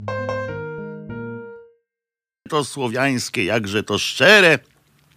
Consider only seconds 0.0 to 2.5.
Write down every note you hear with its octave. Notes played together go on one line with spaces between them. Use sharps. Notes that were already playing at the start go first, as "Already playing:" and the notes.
Already playing: G#2
C5
B3
C5
D#3 A#4
G#3
A#2 A#4